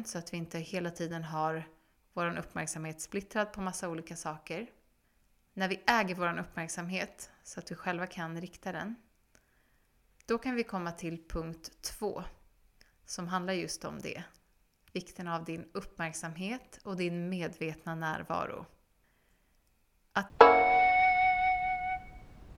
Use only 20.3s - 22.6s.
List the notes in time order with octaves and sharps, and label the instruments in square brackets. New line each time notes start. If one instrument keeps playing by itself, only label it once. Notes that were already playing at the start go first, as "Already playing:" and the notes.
[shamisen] A#3 C#4 E4 [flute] F#5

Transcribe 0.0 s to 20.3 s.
så att vi inte hela tiden har vår uppmärksamhet splittrad på massa olika saker. När vi äger vår uppmärksamhet så att vi själva kan rikta den, då kan vi komma till punkt två som handlar just om det. Vikten av din uppmärksamhet och din medvetna närvaro. Att